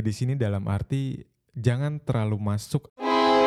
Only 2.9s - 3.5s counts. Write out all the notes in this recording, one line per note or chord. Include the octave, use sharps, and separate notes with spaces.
C4 E4 G#4 C5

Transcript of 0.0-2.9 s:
di sini dalam arti jangan terlalu masuk